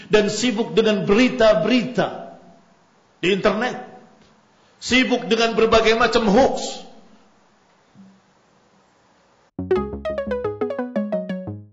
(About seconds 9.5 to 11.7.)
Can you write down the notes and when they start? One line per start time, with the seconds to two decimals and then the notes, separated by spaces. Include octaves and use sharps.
9.59 F#2
9.71 F#4
9.76 C#2 G#4
9.93 C#2
10.05 C#2 D#5
10.18 C#5
10.27 C#2 B4
10.44 G#2 G#4
10.61 B3 G#4
10.70 C#5
10.79 B3 B4
10.96 G#3 C#5
11.12 F#3 D#5
11.29 F#3 C#5
11.47 G#2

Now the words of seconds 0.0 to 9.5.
dan sibuk dengan berita-berita di internet. Sibuk dengan berbagai macam hoax.